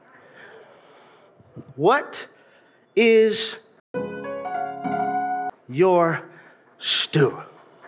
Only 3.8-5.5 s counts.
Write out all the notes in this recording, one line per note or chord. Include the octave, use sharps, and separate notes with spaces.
C#3 F3 G#3 B4
C#5
F#5
F5
C#3 F3 G#3 F#5
F5
F#5